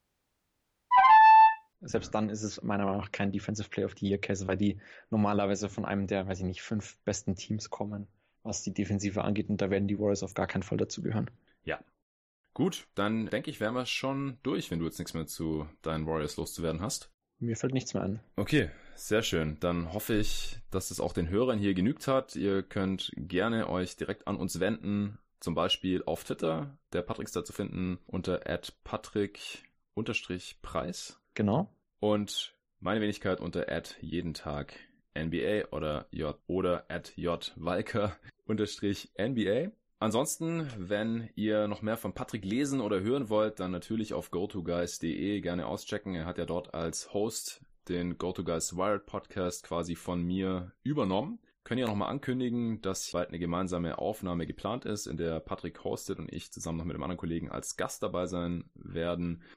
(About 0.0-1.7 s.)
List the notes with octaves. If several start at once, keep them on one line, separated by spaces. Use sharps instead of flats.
B5
G5
C6
A5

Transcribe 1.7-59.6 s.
Selbst dann ist es meiner Meinung nach kein Defensive Play of the Year Case, weil die normalerweise von einem der, weiß ich nicht, fünf besten Teams kommen, was die Defensive angeht. Und da werden die Warriors auf gar keinen Fall dazu gehören. Ja, Gut, dann denke ich, wären wir schon durch, wenn du jetzt nichts mehr zu deinen Warriors loszuwerden hast. Mir fällt nichts mehr an. Okay, sehr schön. Dann hoffe ich, dass es auch den Hörern hier genügt hat. Ihr könnt gerne euch direkt an uns wenden, zum Beispiel auf Twitter. Der Patrick ist da zu finden unter patrick-preis. Genau. Und meine Wenigkeit unter jeden Tag NBA oder J oder at J Walker unterstrich NBA. Ansonsten, wenn ihr noch mehr von Patrick lesen oder hören wollt, dann natürlich auf gotoguys.de gerne auschecken. Er hat ja dort als Host den GoToGuys Wired Podcast quasi von mir übernommen. Können ja nochmal ankündigen, dass bald eine gemeinsame Aufnahme geplant ist, in der Patrick hostet und ich zusammen noch mit einem anderen Kollegen als Gast dabei sein werden.